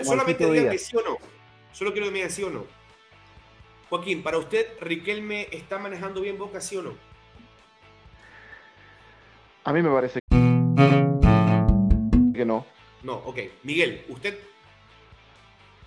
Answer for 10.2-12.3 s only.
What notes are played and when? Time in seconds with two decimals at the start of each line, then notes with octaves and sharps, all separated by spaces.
10.31 B2 E3
10.77 C#3
11.23 A2 F3
11.68 G3
11.90 A3
12.13 B3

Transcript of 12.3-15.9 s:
que no. No, ok. Miguel, ¿usted?